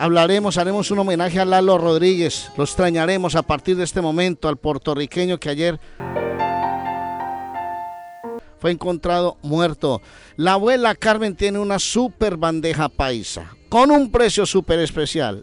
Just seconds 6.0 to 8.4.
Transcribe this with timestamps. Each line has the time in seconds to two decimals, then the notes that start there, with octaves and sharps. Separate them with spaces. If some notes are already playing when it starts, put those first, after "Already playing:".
Already playing: F1 E2 C3 F3
6.16 A#4 D5
6.39 F5 A5
6.63 G5 A#5
6.85 F5 A5
7.20 G5 A#5
7.54 F5 A5
8.24 A#3 A#5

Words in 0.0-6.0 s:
Hablaremos, haremos un homenaje a Lalo Rodríguez. Lo extrañaremos a partir de este momento al puertorriqueño que ayer